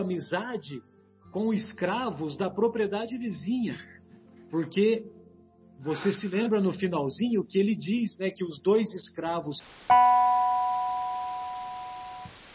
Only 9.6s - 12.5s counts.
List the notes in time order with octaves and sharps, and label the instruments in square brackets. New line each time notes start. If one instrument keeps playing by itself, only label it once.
[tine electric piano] F#5 B5